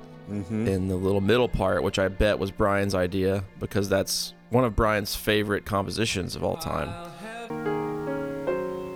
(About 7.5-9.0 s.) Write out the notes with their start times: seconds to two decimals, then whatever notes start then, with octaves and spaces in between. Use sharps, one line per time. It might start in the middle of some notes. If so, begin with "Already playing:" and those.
Already playing: D#3 A#3 A#4
7.65 D#3 G#4
8.07 C#4
8.47 F#3 C5